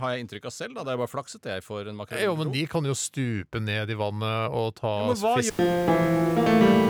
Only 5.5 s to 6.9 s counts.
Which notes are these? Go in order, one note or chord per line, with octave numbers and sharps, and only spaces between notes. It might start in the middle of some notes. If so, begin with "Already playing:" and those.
F3
E3
A#3
A3
G3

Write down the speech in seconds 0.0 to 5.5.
Har jeg inntrykk av selv, da. Det er bare flaks at jeg får en makrell. Jo, men de kan jo stupe ned i vannet og ta Ja, men hva fisk.